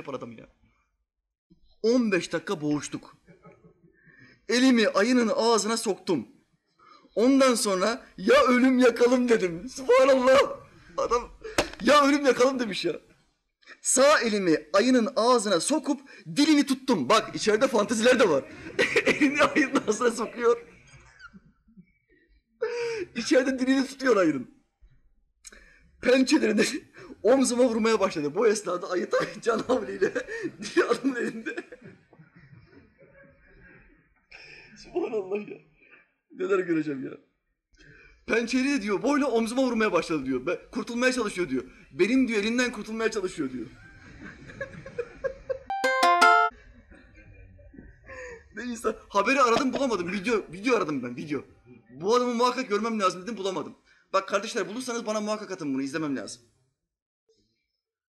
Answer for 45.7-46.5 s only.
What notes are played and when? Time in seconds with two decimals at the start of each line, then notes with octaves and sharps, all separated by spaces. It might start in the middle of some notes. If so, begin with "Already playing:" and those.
Already playing: G5
45.84 C5
46.03 F4
46.21 A4 F5